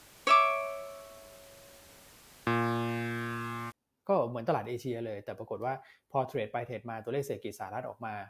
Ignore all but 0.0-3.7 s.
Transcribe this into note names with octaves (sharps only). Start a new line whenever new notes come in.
C#5 E5 D6
A#2